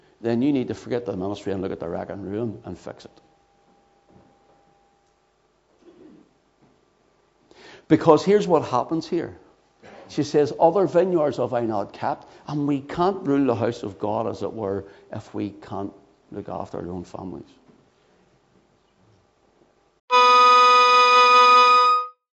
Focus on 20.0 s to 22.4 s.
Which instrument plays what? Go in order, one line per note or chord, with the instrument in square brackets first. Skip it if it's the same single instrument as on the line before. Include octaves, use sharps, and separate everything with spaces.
[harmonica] B4 D#6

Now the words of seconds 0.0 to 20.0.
Then you need to forget the ministry and look at the wreck and ruin and fix it. Because here's what happens here. She says, Other vineyards have I not kept, and we can't rule the house of God, as it were, if we can't look after our own families.